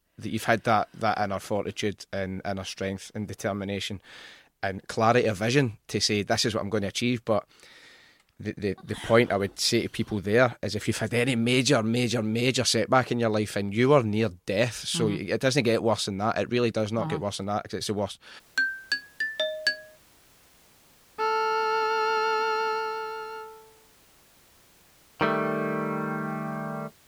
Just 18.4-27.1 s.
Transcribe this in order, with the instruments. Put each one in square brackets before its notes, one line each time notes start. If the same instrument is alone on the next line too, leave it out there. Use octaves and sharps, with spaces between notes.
[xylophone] G6
G#6
A6
D#5
G#6
[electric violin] A4 F6
[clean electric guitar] D#3 G3 A3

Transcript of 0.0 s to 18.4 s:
That you've had that that inner fortitude and inner strength and determination, and clarity of vision to say this is what I'm going to achieve. But the, the the point I would say to people there is if you've had any major, major, major setback in your life and you are near death, so mm-hmm. it doesn't get worse than that. It really does not get uh-huh. worse than that because it's the worst